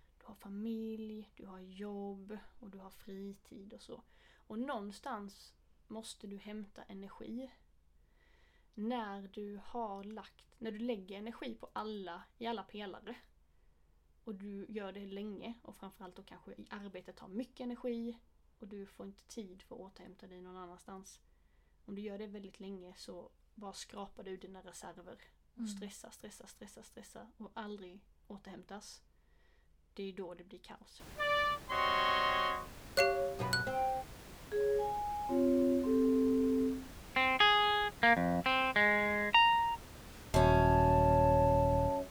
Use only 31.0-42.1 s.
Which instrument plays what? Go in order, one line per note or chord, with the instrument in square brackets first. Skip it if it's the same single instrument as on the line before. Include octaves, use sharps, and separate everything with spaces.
[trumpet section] D5
G3 C4 F#4 C#5 D#5 C6
[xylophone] G4 F5 F#6 [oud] C#5
[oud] F#2 B2 B4
[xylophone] F#6
[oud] C4
[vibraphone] G#4 C#5
G#5
C4 F4 G4 C#5
C4 G4 A4
[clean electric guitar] C4
G#4
A#3
F2
C4
G#3
A#5
[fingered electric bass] D#1 [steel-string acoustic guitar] F#2 C#4 [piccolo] A5